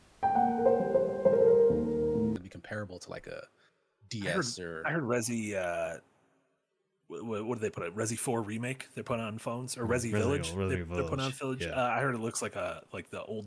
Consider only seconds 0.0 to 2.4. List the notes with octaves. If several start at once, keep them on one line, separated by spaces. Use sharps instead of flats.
G5
A#3 F#5
A#4
C5
G3
C5
G3 C5
A#4
A4
A#4
D#2
A2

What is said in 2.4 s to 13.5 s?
gonna be comparable to like a I heard, DS or I heard Resi. Uh, what, what did they put it? Resi Four remake they put on phones or Resi, Resi- Village? Resi they, they put on Village, Village. yeah. Uh, I heard it looks like a like the old